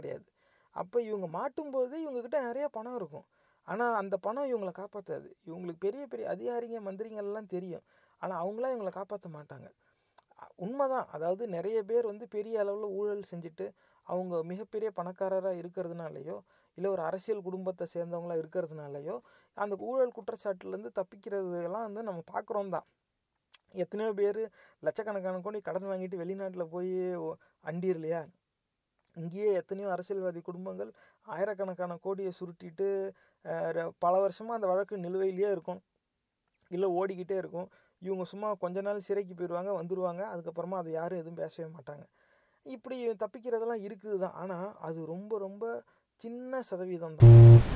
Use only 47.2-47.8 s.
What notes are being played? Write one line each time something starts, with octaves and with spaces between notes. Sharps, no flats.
A#2